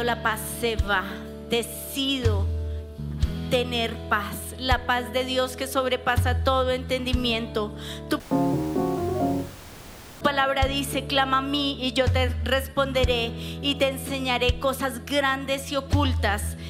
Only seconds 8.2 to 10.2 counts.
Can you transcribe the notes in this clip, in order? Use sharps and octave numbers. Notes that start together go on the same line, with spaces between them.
C#3 F3
D#2
C#3 F3 F#4
F#1 F4
F#4
D#5
F#2 C#3 F3 F5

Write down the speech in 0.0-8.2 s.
la paz se va. Decido tener paz. La paz de Dios que sobrepasa todo entendimiento. Tu